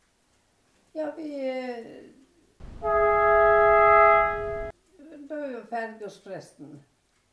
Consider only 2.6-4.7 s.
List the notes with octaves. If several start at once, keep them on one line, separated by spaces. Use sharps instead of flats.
G#4 E5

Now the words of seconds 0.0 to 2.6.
Ja, vi eh,